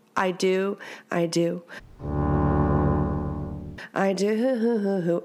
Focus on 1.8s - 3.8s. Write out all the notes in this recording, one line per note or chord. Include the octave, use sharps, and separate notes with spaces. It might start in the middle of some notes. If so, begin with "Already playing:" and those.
F#1 D2